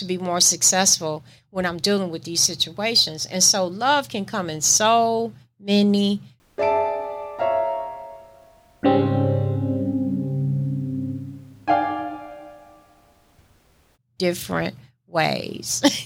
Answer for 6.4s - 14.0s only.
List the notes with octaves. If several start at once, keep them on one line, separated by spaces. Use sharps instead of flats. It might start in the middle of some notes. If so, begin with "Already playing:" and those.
G#4 D5 E5 A5 D7
C#5 E5 F5 A#5
G#2 C#3 G3 C4 C#4
D5 F5 G5 G#5